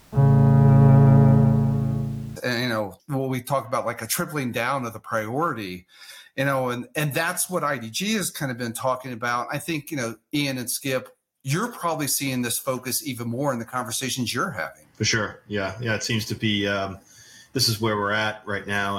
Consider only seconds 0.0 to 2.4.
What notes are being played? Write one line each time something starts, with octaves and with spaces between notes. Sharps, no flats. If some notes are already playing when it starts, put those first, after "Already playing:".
A1 C#3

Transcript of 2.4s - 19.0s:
And, you know, what we talk about like a tripling down of the priority, you know, and, and that's what IDG has kind of been talking about. I think, you know, Ian and Skip, you're probably seeing this focus even more in the conversations you're having. For sure. Yeah. Yeah. It seems to be, um, this is where we're at right now.